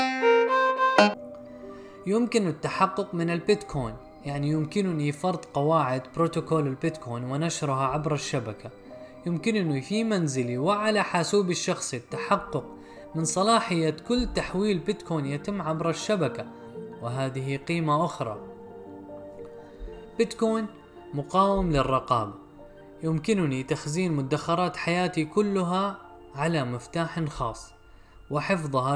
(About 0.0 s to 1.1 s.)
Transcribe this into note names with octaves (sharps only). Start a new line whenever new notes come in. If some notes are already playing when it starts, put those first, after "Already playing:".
Already playing: C4
A#4
C5
C5
G#3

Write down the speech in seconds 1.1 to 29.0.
يمكن التحقق من البيتكوين يعني يمكنني فرض قواعد بروتوكول البيتكوين ونشرها عبر الشبكة. يمكنني في منزلي وعلى حاسوبي الشخصي التحقق من صلاحية كل تحويل بيتكوين يتم عبر الشبكة وهذه قيمة أخرى. بيتكوين مقاوم للرقابة. يمكنني تخزين مدخرات حياتي كلها على مفتاح خاص. وحفظها